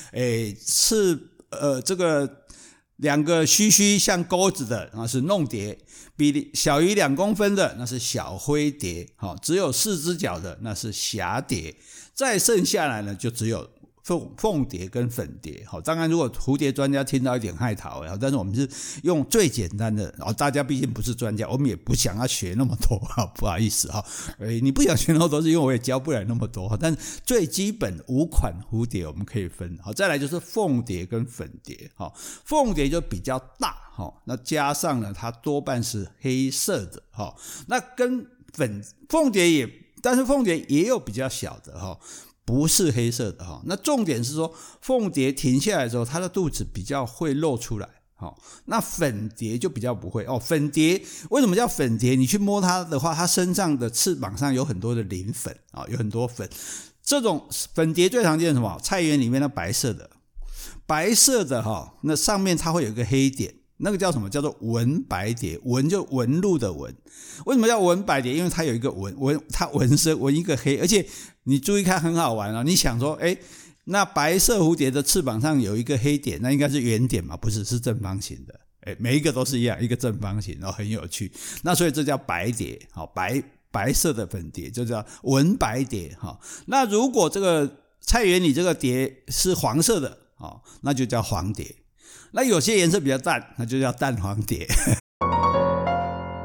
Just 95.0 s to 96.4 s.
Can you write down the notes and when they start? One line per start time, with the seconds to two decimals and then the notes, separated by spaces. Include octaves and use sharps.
95.21 F1 C#6
95.32 A#5
95.43 C#6
95.53 F1 C#5
95.87 F5